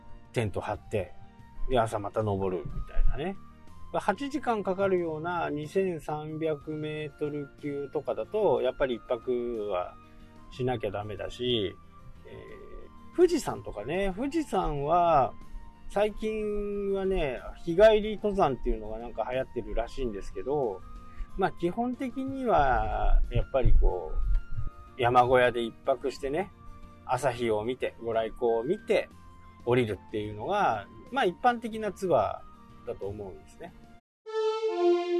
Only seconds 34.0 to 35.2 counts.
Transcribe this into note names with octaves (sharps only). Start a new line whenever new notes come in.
A4
F4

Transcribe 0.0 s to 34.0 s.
テント張って、で、朝また登るみたいなね。8時間かかるような2300メートル級とかだと、やっぱり一泊は しなきゃダメだし、えー、富士山とかね、富士山は、最近はね、日帰り登山っていうのがなんか流行ってるらしいんですけど、まあ基本的には、やっぱりこう、山小屋で一泊してね、朝日を見て、ご来光を見て、降りるっていうのが、まあ一般的なツアーだと思うんですね。